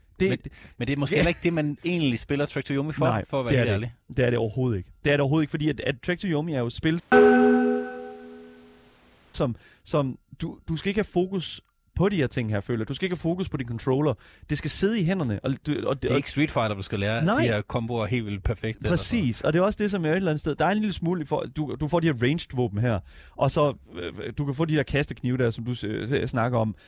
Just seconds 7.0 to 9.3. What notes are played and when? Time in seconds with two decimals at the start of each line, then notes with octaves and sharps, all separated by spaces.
7.12 B3 G#4 B4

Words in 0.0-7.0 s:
Det, Men, men det er måske heller ikke det, man egentlig spiller Track to Yomi for, Nej, for at være det er helt det ærlig. ikke. Det er det overhovedet ikke. Det er det overhovedet ikke, fordi at, at Track to Yomi er jo et spil,